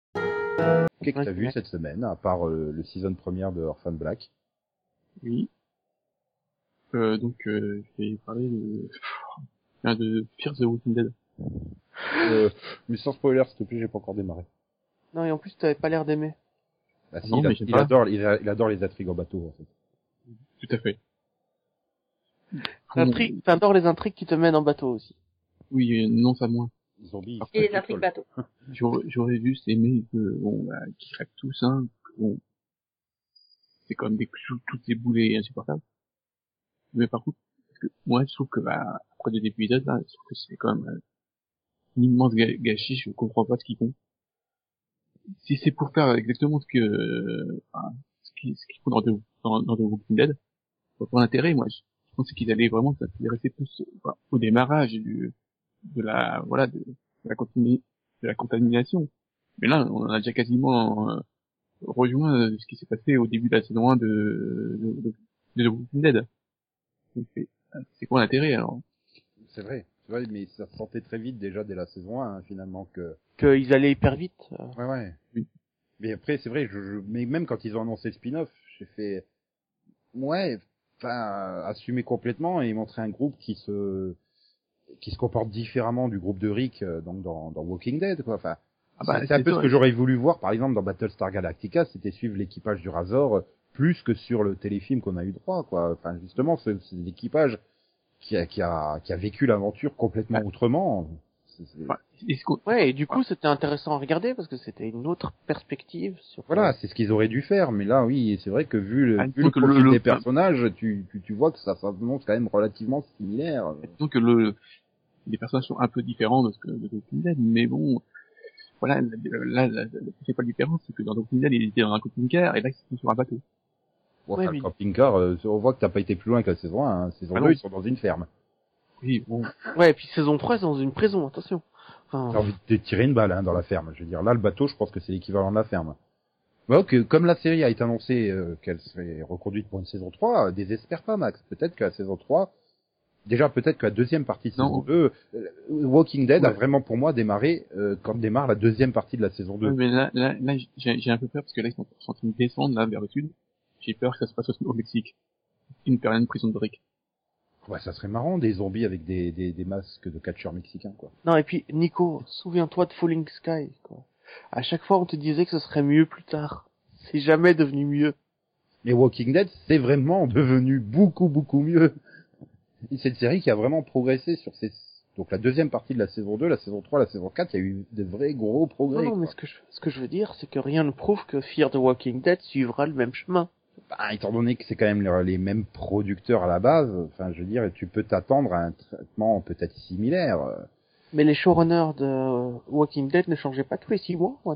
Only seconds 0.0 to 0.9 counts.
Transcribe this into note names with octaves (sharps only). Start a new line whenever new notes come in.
G#4 A#4
E3 A#3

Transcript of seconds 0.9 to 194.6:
Qu'est-ce que t'as vu cette semaine, à part euh, le season première de Orphan Black? Oui. Euh, donc, euh, je vais parler de, euh, de Fear the Walking Dead. euh, Mais sans spoiler, s'il te plaît, j'ai pas encore démarré. Non, et en plus, t'avais pas l'air d'aimer. Bah, si, Non, il, a- il pas. adore, il, a- il adore les intrigues en bateau, en fait. Tout à fait. L'intrigue- T'adores les intrigues qui te mènent en bateau aussi. Oui, euh, non, ça moins. Zombies. Et les c'est intrigues bateau. J'aurais j'aurais juste aimé que, bon, bah, qu'ils crèvent tous, hein. Bon, c'est quand même des, tout- toutes ces boulets insupportables. Mais par contre, parce que moi, je trouve que, bah, après deux épisodes, là, je trouve que c'est quand même euh, un immense gâchis, je comprends pas ce qu'ils font. Si c'est pour faire exactement ce que, euh, ce qu'ils font dans The, dans, dans The Walking Dead, l'intérêt, moi, je, je pensais qu'ils allaient vraiment s'intéresser plus au démarrage du, de la, voilà, de, la continu- de la contamination. Mais là, on a déjà quasiment euh, rejoint euh, ce qui s'est passé au début de la saison 1 de, de, de, de The Walking Dead. C'est- quoi l'intérêt alors C'est vrai, c'est vrai, mais ça se sentait très vite déjà dès la saison 1, hein, finalement, que... Qu'ils allaient hyper vite. euh. Ouais, ouais. Oui. Mais après, c'est vrai, je, je- mais même quand ils ont annoncé le spin-off, j'ai fait... Ouais, enfin, assumer complètement et montrer un groupe qui se qui se comporte différemment du groupe de Rick euh, donc dans, dans Walking Dead quoi enfin Ah bah, c'est un peu ça, ce que j'aurais voulu voir par exemple dans Battlestar Galactica c'était suivre l'équipage du Razor euh, plus que sur le téléfilm qu'on a eu droit quoi enfin justement c'est c'est l'équipage qui a qui a qui a vécu l'aventure complètement Ouais. autrement c'est- Ouais. Est-ce qu'on- Ouais, et du coup, c'était intéressant à regarder parce que c'était une autre perspective sur. Voilà, c'est ce qu'ils auraient dû faire, mais là, oui, c'est vrai que vu le, Ah, vu le donc le- profil le- des personnages, tu, tu, tu vois que ça s'annonce quand même relativement similaire. Disons que le, les personnages sont un peu différents de ce que de Walking Dead, mais bon, voilà, là, la, la principale différence, c'est que dans Walking Dead, ils étaient dans un camping-car, et là, ils sont sur un bateau. Bon, Ouais, mais- camping-car, euh, on voit que t'as pas été plus loin que la saison 1. Hein. Saison Ah 2, non. ils sont dans une ferme. Oui, bon, Ouais, et puis saison 3, c'est dans une prison, attention. Enfin, T'as envie de te tirer une balle hein, dans la ferme. Je veux dire, là, le bateau, je pense que c'est l'équivalent de la ferme. Bon, que, comme la série a été annoncée euh, qu'elle serait reconduite pour une saison 3, euh, désespère pas, Max. Peut-être que la saison 3, déjà peut-être que la deuxième partie de saison Non. 2, euh, Walking Dead a Ouais. vraiment pour moi démarré euh, quand démarre la deuxième partie de la saison 2. Ouais, mais là, là, là j'ai j'ai un peu peur, parce que là, ils sont, sont en train de descendre, là, vers le sud. J'ai peur que ça se passe au, au Mexique. Une période de prison de Rick. Ouais, ça serait marrant, des zombies avec des, des, des masques de catcheurs mexicains, quoi. Non, et puis, Nico, souviens-toi de Falling Sky, quoi. À chaque fois, on te disait que ce serait mieux plus tard. c'est jamais devenu mieux. Mais Walking Dead, c'est vraiment devenu beaucoup, beaucoup mieux. C'est une série qui a vraiment progressé sur ces... Donc la deuxième partie de la saison 2, la saison 3, la saison 4, il y a eu de vrais gros progrès. Non, non, mais ce que je, ce que je veux dire, c'est que rien ne prouve que Fear the Walking Dead suivra le même chemin. Bah, étant donné que c'est quand même les, mêmes producteurs à la base, enfin, je veux dire, tu peux t'attendre à un traitement peut-être similaire. euh. Mais les showrunners de Walking Dead ne changeaient pas tous les six mois ou un